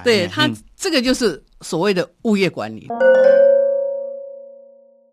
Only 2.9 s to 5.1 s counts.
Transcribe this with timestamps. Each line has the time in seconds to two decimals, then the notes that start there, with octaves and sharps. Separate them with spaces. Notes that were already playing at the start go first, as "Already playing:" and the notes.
Already playing: A#3
3.00 C5
3.15 D#5
3.24 C#5